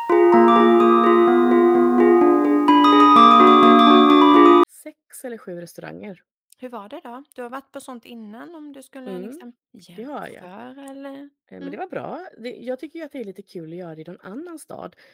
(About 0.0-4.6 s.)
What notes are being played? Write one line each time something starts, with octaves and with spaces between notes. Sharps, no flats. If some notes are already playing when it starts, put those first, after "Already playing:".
Already playing: A#5
F4 G#4
A#3 A#5
D6
F4 G#4
A#3 D#6
F4 G#4
B3
F4 G#4
B3
F4 G#4
D4
G#4
D4 B5
D#6
G#4
D#6
A#3 D6
D#6
D4 F#4
D6
A#3 D#6
D6
D4 F#4
D4 D6
B5
F4 G#4 D6
D#6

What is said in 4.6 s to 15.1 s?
sex eller sju restauranger. Hur var det då? Du har varit på sånt innan om du skulle Mm, liksom det har jag. jämföra eller? Eh, Men Mm. det var bra. Jag tycker ju att det är lite kul att göra det i någon annan stad.